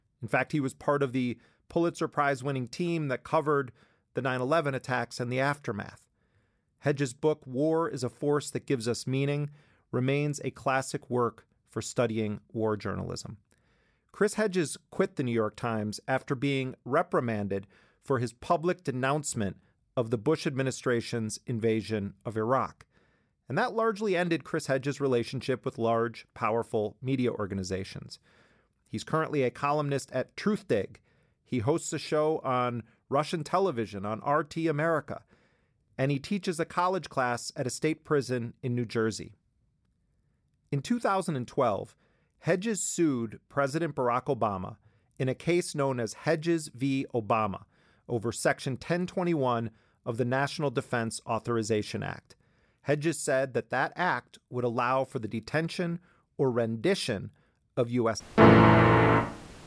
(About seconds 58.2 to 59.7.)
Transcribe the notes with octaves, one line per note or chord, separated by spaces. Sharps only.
A#1 F#2 A#2 E3 A3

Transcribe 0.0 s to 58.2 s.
In fact, he was part of the Pulitzer Prize winning team that covered the 9 11 attacks and the aftermath. Hedges' book, War is a Force That Gives Us Meaning, remains a classic work for studying war journalism. Chris Hedges quit the New York Times after being reprimanded for his public denouncement of the Bush administration's invasion of Iraq. And that largely ended Chris Hedges' relationship with large, powerful media organizations. He's currently a columnist at Truthdig. He hosts a show on Russian television on RT America, and he teaches a college class at a state prison in New Jersey. In 2012, Hedges sued President Barack Obama in a case known as Hedges v. Obama over Section 1021 of the National Defense Authorization Act. Hedges said that that act would allow for the detention or rendition of U.S.